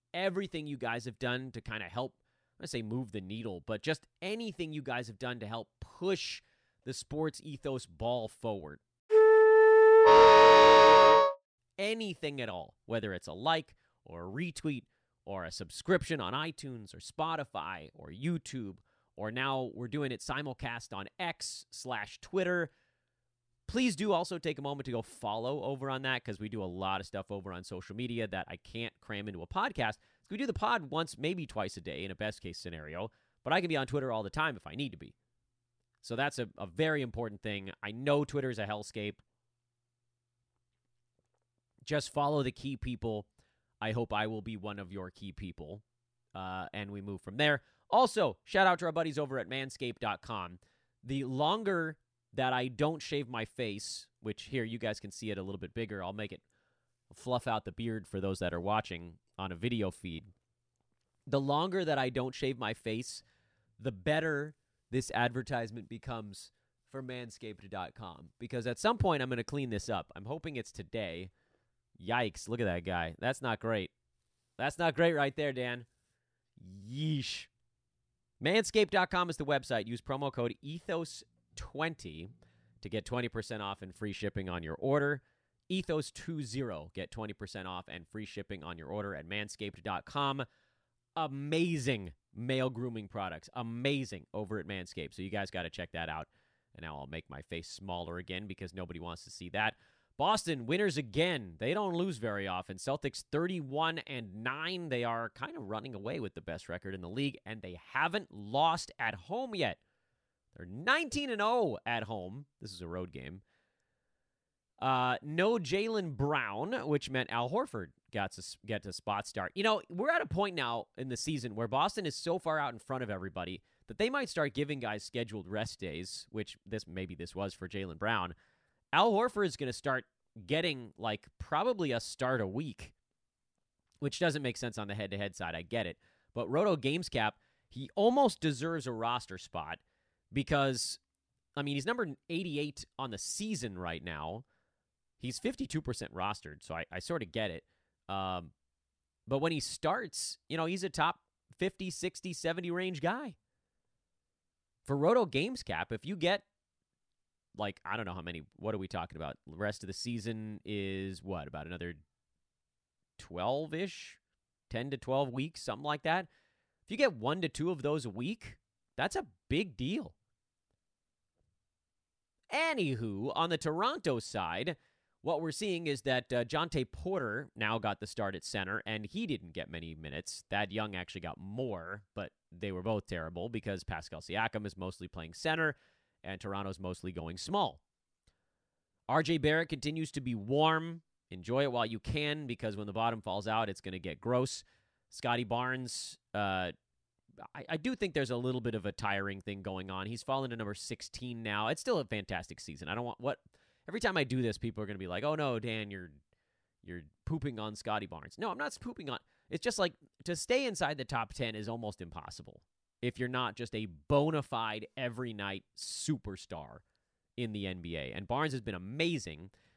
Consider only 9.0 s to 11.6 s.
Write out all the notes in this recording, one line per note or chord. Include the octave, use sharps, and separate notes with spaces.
A4
C#5 D#5 A#5